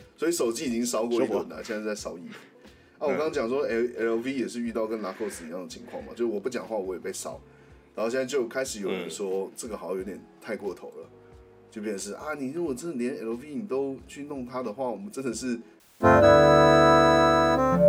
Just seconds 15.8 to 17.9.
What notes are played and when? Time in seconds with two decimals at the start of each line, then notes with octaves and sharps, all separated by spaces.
16.03 D2 G2 A3 C4 F4
16.22 B3 E4 E6 F#6 G#6
17.56 C4
17.71 F3 A3 D5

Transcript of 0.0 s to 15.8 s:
所以手机已经烧过一轮了，现在在烧衣服。啊，我刚刚讲说 L LV 也是遇到跟 Lacoste 一样的情况嘛，就是我不讲话我也被烧，然后现在就开始有人说这个好像有点太过头了，就变成是啊，你如果真的连 LV 你都去弄它的话，我们真的是